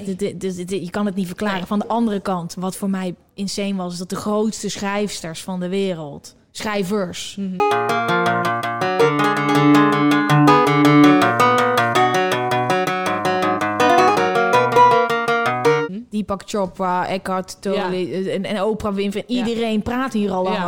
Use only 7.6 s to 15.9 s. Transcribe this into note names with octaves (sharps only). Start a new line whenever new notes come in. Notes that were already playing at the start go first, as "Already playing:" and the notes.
Already playing: G#4
A#2
A#3
F3
A#2
A#2
A#2
F#3
D3 A#4
G#3
G#4
D3
G#4
D3
G#3
D3
G#3
D3
B3 G#4
D3
D3
F#3
A#2
B3
A#2
A#2
B2 F#4
F#3
B2
B2
F#3
F#3
G#2
F#3
G#2
G#2
B3 D#4
F4
G#2 F#4
G#4
F#3 A#4
A#3
B2 B4
A#3 B4
A#3
A#3
A#3
B2
D3 A#4